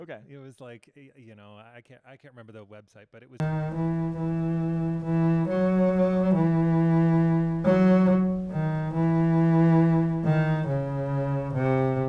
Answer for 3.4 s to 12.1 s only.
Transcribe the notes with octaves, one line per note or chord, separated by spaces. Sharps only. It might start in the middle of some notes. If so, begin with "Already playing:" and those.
Already playing: D#3
E3
E3
E3
F#3
E3
F#3
D#3
E3
D#3
C#3
C3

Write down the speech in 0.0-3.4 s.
Okay. It was like you know I can't I can't remember the website, but it was